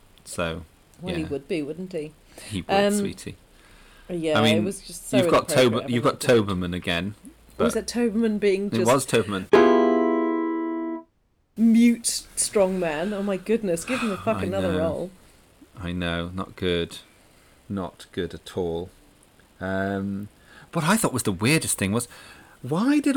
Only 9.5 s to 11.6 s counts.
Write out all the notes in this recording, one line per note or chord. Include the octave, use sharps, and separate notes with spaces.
B3 E4 F4 G4 G#4